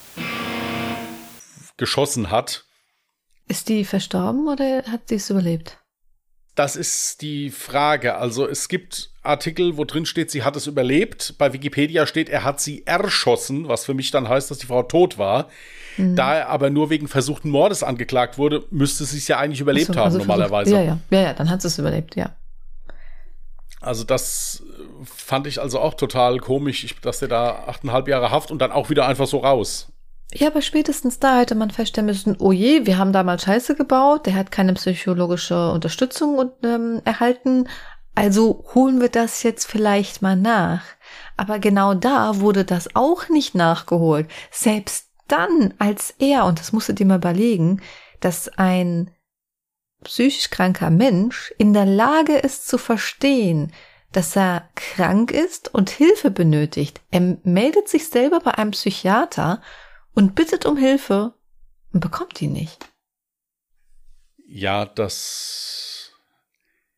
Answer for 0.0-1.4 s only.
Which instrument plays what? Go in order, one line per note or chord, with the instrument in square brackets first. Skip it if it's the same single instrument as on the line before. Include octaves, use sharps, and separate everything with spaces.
[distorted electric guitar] E3 A#3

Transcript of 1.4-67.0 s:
geschossen hat. Ist die verstorben oder hat sie es überlebt? Das ist die Frage. Also es gibt Artikel, wo drin steht, sie hat es überlebt. Bei Wikipedia steht, er hat sie erschossen, was für mich dann heißt, dass die Frau tot war. Mhm. Da er aber nur wegen versuchten Mordes angeklagt wurde, müsste sie es ja eigentlich überlebt so, haben also normalerweise. Ja, ja, ja, ja, dann hat sie es überlebt, ja. Also das äh, fand ich also auch total komisch, dass der da achteinhalb Jahre Haft und dann auch wieder einfach so raus. Ja, aber spätestens da hätte man feststellen müssen, oh je, wir haben damals Scheiße gebaut, der hat keine psychologische Unterstützung ähm, erhalten, also holen wir das jetzt vielleicht mal nach. Aber genau da wurde das auch nicht nachgeholt. Selbst dann, als er, und das musst du dir mal überlegen, dass ein psychisch kranker Mensch in der Lage ist zu verstehen, dass er krank ist und Hilfe benötigt. Er meldet sich selber bei einem Psychiater und bittet um Hilfe und bekommt die nicht. Ja, das.